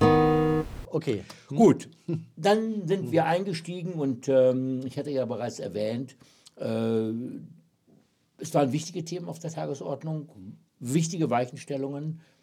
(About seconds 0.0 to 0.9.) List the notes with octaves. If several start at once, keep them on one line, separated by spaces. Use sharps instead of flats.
D#3 B3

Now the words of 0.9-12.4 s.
Okay. Gut, dann sind wir eingestiegen und ähm, ich hatte ja bereits erwähnt, äh, es waren wichtige Themen auf der Tagesordnung, wichtige Weichenstellungen